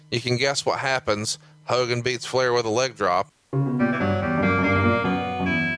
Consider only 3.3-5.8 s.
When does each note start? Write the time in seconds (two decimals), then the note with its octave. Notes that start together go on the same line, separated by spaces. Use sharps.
3.53 C#3
3.66 B2
3.80 A#2 G3
3.92 E3
4.00 G2 F#3
4.22 E2 G3
4.38 G2
4.42 F#2 A#3
4.58 F#2
4.63 G2 A#3
4.75 G2
4.83 A#2
5.04 F#2 B3
5.40 F#2
5.46 E2 E4